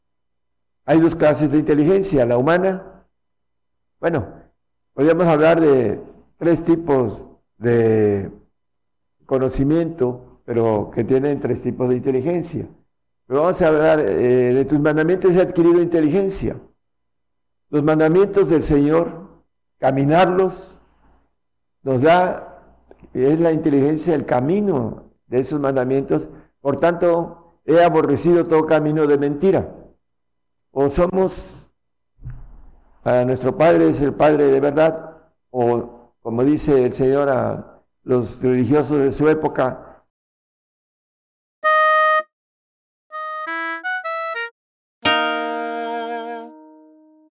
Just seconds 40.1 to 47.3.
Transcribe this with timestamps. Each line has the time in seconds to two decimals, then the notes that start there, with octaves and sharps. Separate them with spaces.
41.64 D#5
43.13 D#5
43.47 E4
43.84 F#5
44.05 E5
44.35 A#4
45.05 A#3 D#4 A#4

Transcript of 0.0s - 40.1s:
Hay dos clases de inteligencia, la humana. Bueno, podríamos hablar de tres tipos de conocimiento, pero que tienen tres tipos de inteligencia. Pero vamos a hablar eh, de tus mandamientos he adquirido inteligencia. Los mandamientos del Señor, caminarlos, nos da, es la inteligencia, el camino de esos mandamientos. Por tanto, he aborrecido todo camino de mentira. O somos, a nuestro Padre es el Padre de verdad, o como dice el Señor a los religiosos de su época,